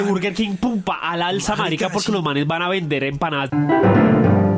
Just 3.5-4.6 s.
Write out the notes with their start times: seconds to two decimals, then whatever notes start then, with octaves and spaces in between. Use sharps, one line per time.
3.52 D3
3.69 E4 G4
3.83 G#2 F#3 G3 B3 C4 F4
3.94 B1 D3 F3 A3 A#3 F4
4.24 G2 F3 G3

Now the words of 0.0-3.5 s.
de Burger King, pum, pa, al alza, Marica, marica, porque sí. los manes van a vender empanadas